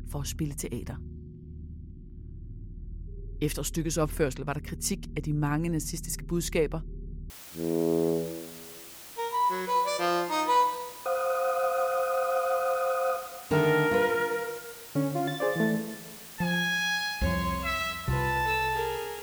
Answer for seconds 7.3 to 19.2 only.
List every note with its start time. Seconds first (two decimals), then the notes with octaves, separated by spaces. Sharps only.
7.53 E2
9.18 A#4
9.33 B5
9.50 F#3
9.67 B4
9.86 D5
9.99 F3
10.30 D#4
10.48 B4
11.06 C5 F5 F#5 D#6
13.51 D3 D#3 A3 A#4
13.91 F4 B4
14.95 D3 C#4
15.15 F4
15.27 A6
15.40 G#4 C5 D5
15.56 E3 A3
16.40 F3 G#5
17.21 C2 F2 F3 C#5 C6
17.64 E5 E6
18.08 C2 C3 F4 B4 A5
18.44 A4 E6
18.73 G#4 A#4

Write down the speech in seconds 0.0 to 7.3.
for at spille teater. Efter stykkets opførsel var der kritik af de mange nazistiske budskaber.